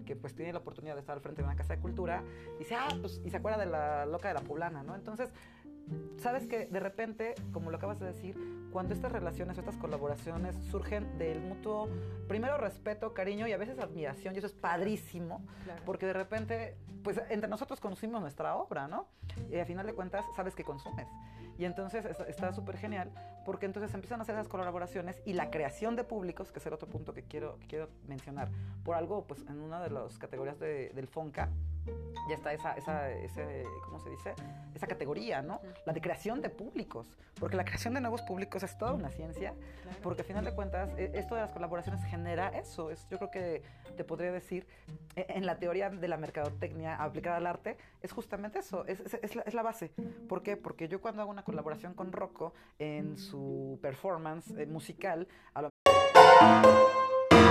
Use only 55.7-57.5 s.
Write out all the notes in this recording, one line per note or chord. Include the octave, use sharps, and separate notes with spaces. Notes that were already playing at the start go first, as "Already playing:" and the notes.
C#5
A4 B4 C5 F5 F#5 A#5
A2
C5
F2 A2 A#3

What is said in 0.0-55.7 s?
que pues tiene la oportunidad de estar al frente de una casa de cultura, dice, ah, pues, y se acuerda de la loca de la poblana, ¿no? Entonces, sabes que de repente, como lo acabas de decir, cuando estas relaciones o estas colaboraciones surgen del mutuo, primero respeto, cariño y a veces admiración, y eso es padrísimo, Claro. porque de repente, pues entre nosotros conocimos nuestra obra, ¿no? Y a final de cuentas, sabes que consumes. Y entonces es- está súper genial, porque entonces empiezan a hacer esas colaboraciones y la creación de públicos, que es el otro punto que quiero, que quiero mencionar. Por algo, pues en una de las categorías de- del FONCA, ya está esa, esa, ese, ¿cómo se dice? Esa categoría, ¿no? La de creación de públicos, porque la creación de nuevos públicos es toda una ciencia, Claro. porque al final de cuentas e- esto de las colaboraciones genera eso, es, yo creo que te podría decir, e- en la teoría de la mercadotecnia aplicada al arte, es justamente eso, es, es- es la, es la base. ¿Por qué? Porque yo cuando hago una colaboración con Rocco en su performance eh, musical, a lo